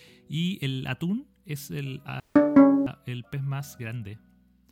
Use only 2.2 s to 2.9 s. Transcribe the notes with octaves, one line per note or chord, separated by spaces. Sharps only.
D4
C#4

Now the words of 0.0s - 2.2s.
Y el atún es el,